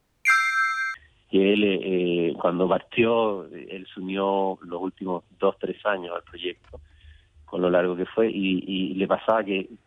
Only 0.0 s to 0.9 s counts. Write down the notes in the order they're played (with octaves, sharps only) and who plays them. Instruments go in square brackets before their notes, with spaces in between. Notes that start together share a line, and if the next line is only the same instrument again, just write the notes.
[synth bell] E6 G6 C7 D7